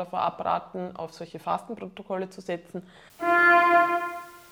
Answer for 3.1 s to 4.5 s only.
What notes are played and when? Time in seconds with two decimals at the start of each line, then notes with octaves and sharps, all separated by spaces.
3.23 F4